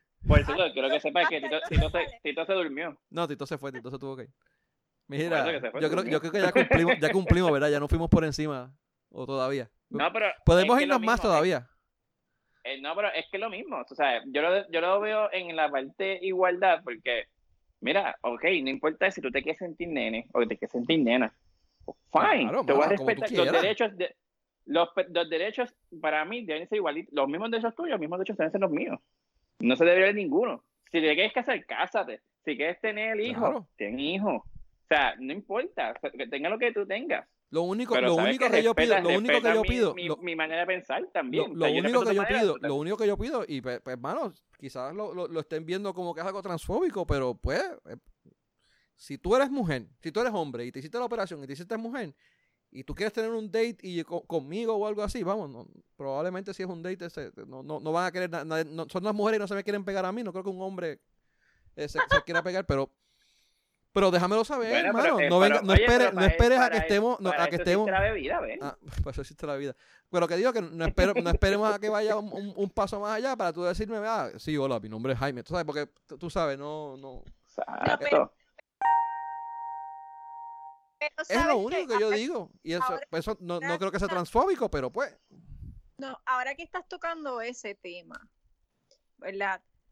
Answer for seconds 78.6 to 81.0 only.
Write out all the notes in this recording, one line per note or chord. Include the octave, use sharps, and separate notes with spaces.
G5 A#5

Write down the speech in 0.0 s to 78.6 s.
Pues eso, quiero que sepas que Tito, Tito, se, Tito se durmió. No, Tito se fue, Tito se tuvo que ir. Mira, yo, creo, yo creo que ya cumplimos, ya cumplimos, ¿verdad? Ya no fuimos por encima. O todavía. No, pero. Podemos irnos más todavía. Eh, no, pero es que es lo mismo. O sea, yo lo, yo lo veo en la parte igualdad, porque mira, ok, no importa si tú te quieres sentir nene o te quieres sentir nena. Fine, te voy a respetar los derechos. De, los, los, derechos para mí deben ser igualitos. Los mismos derechos tuyos, los mismos derechos deben ser los míos. No se debe ver ninguno. Si te quieres casar, cásate. Si quieres tener el hijo, ten hijo. O sea, no importa, que tenga lo que tú tengas. Lo único, lo único que, yo pido, lo único que yo pido, mi, manera de pensar también. Lo, único que yo pido, lo único que yo pido, y pues, hermano, quizás lo, lo, estén viendo como que es algo transfóbico, pero pues, eh, si tú eres mujer, si tú eres hombre y te hiciste la operación y te hiciste mujer, y tú quieres tener un date y conmigo o algo así, vamos, probablemente si es un date, ese, no, no, no, van a querer, son las mujeres y no se me quieren pegar a mí, no creo que un hombre eh, se quiera pegar, pero pero déjamelo saber, hermano. no, venga, no, esperes, no esperes a que estemos. No, a que estemos. la bebida, ¿ves? Ah, pues eso existe la vida. Pero que digo que no, espero, no esperemos a que vaya un, un, paso más allá para tú decirme, ah, sí, hola, mi nombre es Jaime. Tú sabes, porque tú sabes, no. no Exacto.